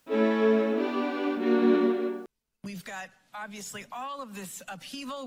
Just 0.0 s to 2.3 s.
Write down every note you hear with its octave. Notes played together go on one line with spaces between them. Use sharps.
A3 C#4 E4 A4
B3 D4 G4
G3 A#3 D4 F#4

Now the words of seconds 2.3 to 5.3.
We've got obviously all of this upheaval.